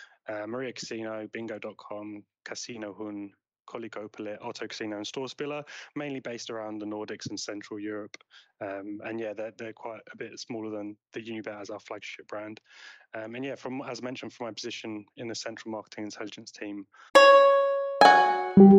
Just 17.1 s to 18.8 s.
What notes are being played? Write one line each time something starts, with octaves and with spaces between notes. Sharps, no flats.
C#5
F#4 G#5
G3 G4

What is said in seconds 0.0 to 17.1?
Maria Casino, Bingo.com, Casinohuone, Kolikkopelit, Otto Casino, and Storspiller, mainly based around the Nordics and Central Europe. Um, and yeah, they're, they're quite a bit smaller than the Unibet as our flagship brand. Um, and yeah, from as mentioned, from my position in the central marketing intelligence team,